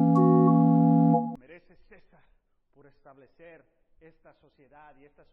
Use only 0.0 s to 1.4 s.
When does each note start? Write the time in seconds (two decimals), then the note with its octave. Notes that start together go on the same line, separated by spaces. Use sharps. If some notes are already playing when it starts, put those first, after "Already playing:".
Already playing: E3 A#3 C#4
0.16 F#4